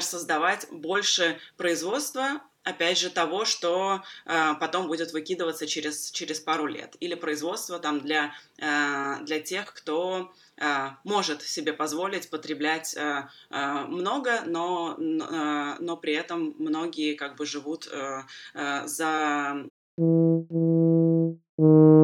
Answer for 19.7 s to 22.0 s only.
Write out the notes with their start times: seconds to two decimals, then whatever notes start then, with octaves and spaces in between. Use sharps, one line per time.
19.99 E3
20.53 E3
21.60 D#3